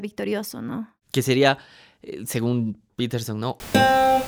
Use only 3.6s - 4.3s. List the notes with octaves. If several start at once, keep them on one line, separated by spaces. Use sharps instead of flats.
C4